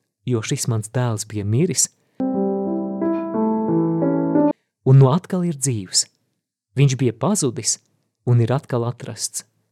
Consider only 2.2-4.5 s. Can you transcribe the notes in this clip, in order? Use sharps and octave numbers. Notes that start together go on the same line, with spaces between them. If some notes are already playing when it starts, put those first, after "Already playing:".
Already playing: G3 C4
G3
E4
E4
A3
E3
C#4
D4